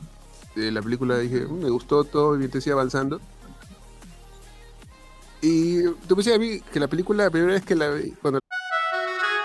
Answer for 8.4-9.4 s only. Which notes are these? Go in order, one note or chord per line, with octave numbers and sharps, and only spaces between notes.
F#5
E5
F#4
F#4
F#4
G#4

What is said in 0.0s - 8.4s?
De la película dije, "Mm, me gustó todo, y sigue avanzando. Y tú pensé a mí que la película, la primera vez que la vi, cuando